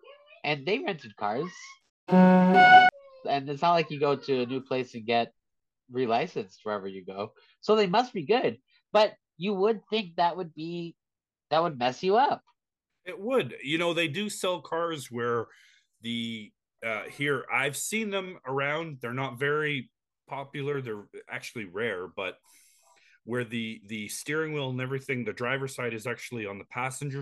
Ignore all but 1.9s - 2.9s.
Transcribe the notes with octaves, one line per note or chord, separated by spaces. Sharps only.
F#3
F#5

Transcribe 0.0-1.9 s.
and they rented cars.